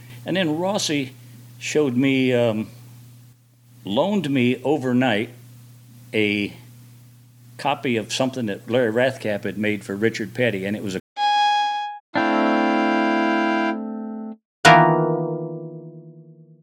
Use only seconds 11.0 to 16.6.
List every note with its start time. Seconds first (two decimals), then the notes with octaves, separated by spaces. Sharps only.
11.18 G#5
12.16 A3 C4 D4 E4 F5 G5
14.65 D#3 E3 A#3 B3 F4 A#4